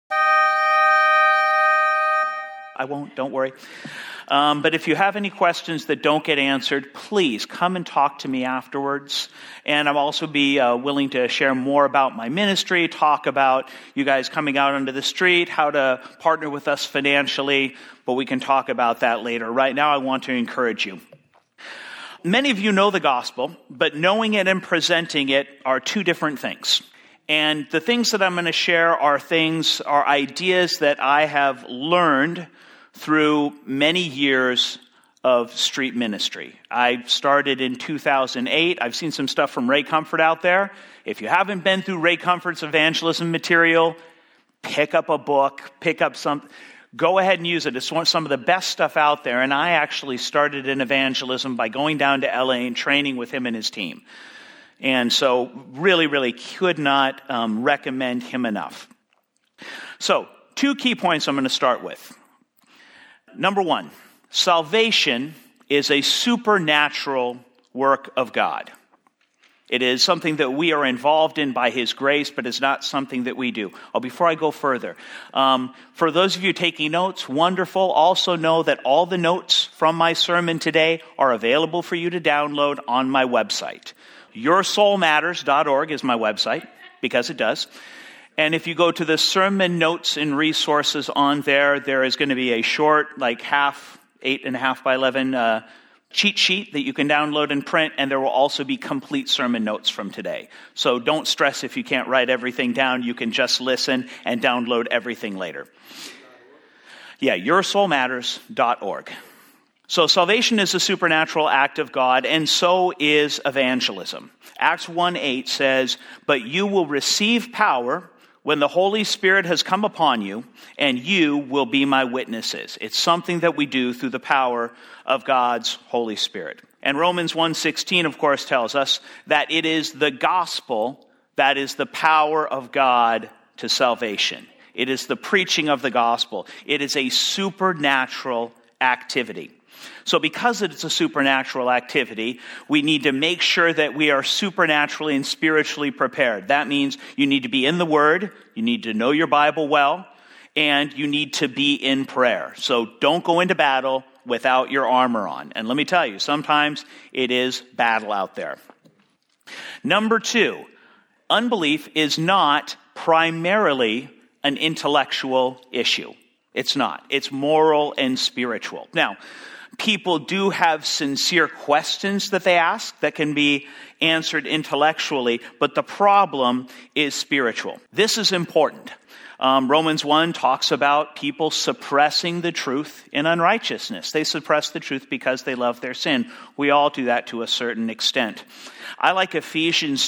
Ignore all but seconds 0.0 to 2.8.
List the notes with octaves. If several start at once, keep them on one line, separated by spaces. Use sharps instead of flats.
D#5 G5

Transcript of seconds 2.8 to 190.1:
I won't, don't worry. Um, but if you have any questions that don't get answered, please come and talk to me afterwards. And I'll also be uh, willing to share more about my ministry, talk about you guys coming out onto the street, how to partner with us financially, but we can talk about that later. Right now, I want to encourage you. Many of you know the gospel, but knowing it and presenting it are two different things. And the things that I'm going to share are things, are ideas that I have learned through many years of street ministry. I started in 2008. I've seen some stuff from Ray Comfort out there. If you haven't been through Ray Comfort's evangelism material, pick up a book, pick up some, go ahead and use it. It's some of the best stuff out there. And I actually started in evangelism by going down to LA and training with him and his team. And so, really, really could not um, recommend him enough. So, two key points I'm going to start with. Number one, salvation is a supernatural work of God. It is something that we are involved in by His grace, but it's not something that we do. Oh, before I go further, um, for those of you taking notes, wonderful. Also know that all the notes from my sermon today are available for you to download on my website. YourSoulMatters.org is my website, because it does. And if you go to the sermon notes and resources on there, there is going to be a short, like half, eight and a half by 11, uh, cheat sheet that you can download and print, and there will also be complete sermon notes from today. So don't stress if you can't write everything down. You can just listen and download everything later. Yeah, yoursoulmatters.org. So salvation is a supernatural act of God, and so is evangelism. Acts 1 8 says, But you will receive power when the Holy Spirit has come upon you, and you will be my witnesses. It's something that we do through the power of God's Holy Spirit. And Romans 1:16 of course tells us that it is the gospel that is the power of God to salvation. It is the preaching of the gospel. It is a supernatural activity. So because it's a supernatural activity, we need to make sure that we are supernaturally and spiritually prepared. That means you need to be in the Word, you need to know your Bible well, and you need to be in prayer. So don't go into battle without your armor on. And let me tell you, sometimes it is battle out there. Number two, unbelief is not primarily an intellectual issue. It's not. It's moral and spiritual. Now, people do have sincere questions that they ask that can be answered intellectually, but the problem is spiritual. This is important. Um, Romans 1 talks about people suppressing the truth in unrighteousness. They suppress the truth because they love their sin. We all do that to a certain extent. I like Ephesians